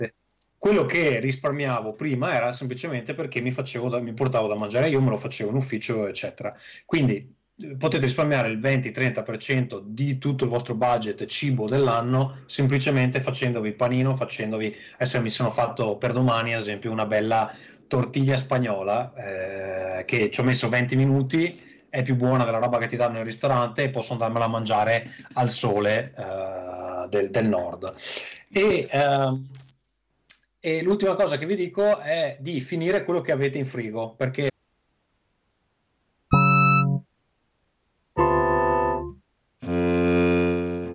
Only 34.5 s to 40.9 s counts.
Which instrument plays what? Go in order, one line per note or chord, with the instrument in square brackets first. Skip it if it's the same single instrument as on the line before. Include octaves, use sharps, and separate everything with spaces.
[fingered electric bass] C#3 F#3 [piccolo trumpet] E6
[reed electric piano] D2 F4 C6 [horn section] C3 B3 A5
[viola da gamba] F2